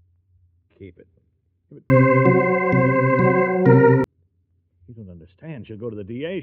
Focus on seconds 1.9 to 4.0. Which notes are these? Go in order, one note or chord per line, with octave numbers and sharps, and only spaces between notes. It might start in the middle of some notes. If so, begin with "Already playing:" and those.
Already playing: C3 C5
F#3
C3
F#3
C3 A#4